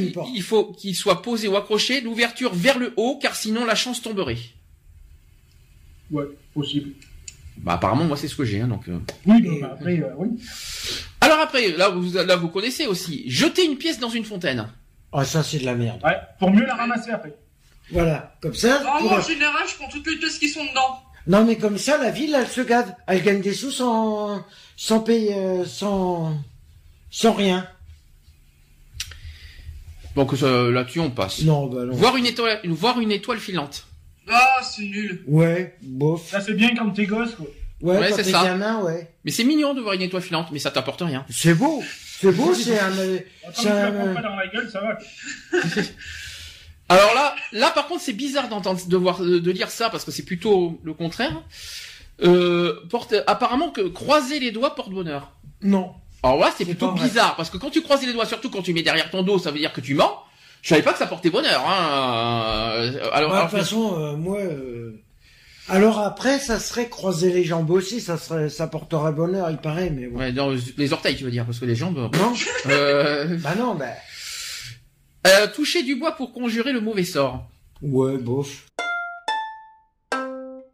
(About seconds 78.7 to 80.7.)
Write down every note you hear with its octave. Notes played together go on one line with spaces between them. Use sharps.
F5
A5
C4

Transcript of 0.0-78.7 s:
il faut qu'il soit posé ou accroché, l'ouverture vers le haut, car sinon la chance tomberait. Ouais, possible. Bah, apparemment, moi, c'est ce que j'ai. Hein, donc. euh. Oui, bah, après, euh, oui. Alors après, là, vous, là, vous connaissez aussi. Jeter une pièce dans une fontaine. Ah, ça, c'est de la merde. Ouais, pour mieux la ramasser après. Voilà. Comme ça, pour- moi, en général, je prends toutes les pièces qui sont dedans. non, mais comme ça, la ville, elle se gave. Elle gagne des sous sans, sans payer, euh, sans, sans rien. Donc là-dessus, on passe. Non, bah non. Voir une étoile, voir une étoile filante. Ah, c'est nul. Ouais, bof. Ça, c'est bien quand t'es gosse, quoi. Ouais, Ouais, c'est ça. gamin, ouais. Mais c'est mignon de voir une étoile filante, mais ça t'apporte rien. C'est beau. C'est beau, c'est un, euh, Attends, c'est tu la un, prends euh, pas dans la gueule, ça va. Alors là, là par contre, c'est bizarre d'entendre, de voir, de, lire ça parce que c'est plutôt le contraire. Euh, porte, apparemment que croiser les doigts porte bonheur. non. Alors là, c'est plutôt bizarre parce que quand tu croises les doigts, surtout quand tu mets derrière ton dos, ça veut dire que tu mens. Je savais pas que ça portait bonheur. Hein. Euh, Alors, de alors, toute façon, euh, moi. euh, Alors après, ça serait croiser les jambes aussi, ça serait, ça porterait bonheur, il paraît, mais bon. ouais, dans les orteils, tu veux dire, parce que les jambes. Non Euh, Bah non, bah. euh, toucher du bois pour conjurer le mauvais sort. Ouais, bof.